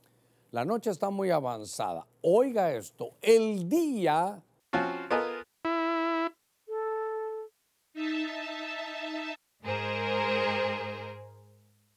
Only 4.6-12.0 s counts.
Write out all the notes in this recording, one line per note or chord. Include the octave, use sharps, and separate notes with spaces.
F3 C4 C#4 F4 F#4
B3 F4 A4 A#4 D#5 G#5
E4
A4
D#4 E5 A5
G#2 G#4 A#4 C5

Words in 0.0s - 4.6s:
La noche está muy avanzada. Oiga esto, el día